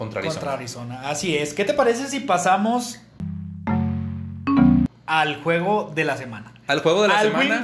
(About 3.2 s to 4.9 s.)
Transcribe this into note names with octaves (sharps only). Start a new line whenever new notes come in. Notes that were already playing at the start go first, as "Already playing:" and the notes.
Already playing: F#2 E3 G3
F#2 C#3 F#3 A3
C#4
D2 C#3 E3 G3 B3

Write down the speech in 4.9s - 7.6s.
al juego de la semana? Al juego de la al semana.